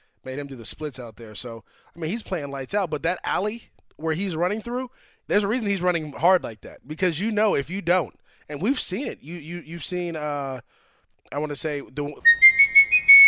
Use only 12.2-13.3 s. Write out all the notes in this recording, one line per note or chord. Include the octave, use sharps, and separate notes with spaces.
A#6
C7
C#7
C#7
D#7
C#7